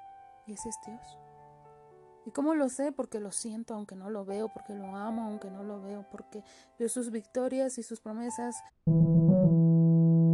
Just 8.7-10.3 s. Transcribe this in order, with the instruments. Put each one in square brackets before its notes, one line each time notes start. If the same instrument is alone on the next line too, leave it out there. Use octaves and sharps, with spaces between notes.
[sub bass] E3
E3
E3
F#3
E3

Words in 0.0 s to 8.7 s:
y ese es Dios. ¿Y cómo lo sé? Porque lo siento, aunque no lo veo, porque lo amo, aunque no lo veo, porque veo sus victorias y sus promesas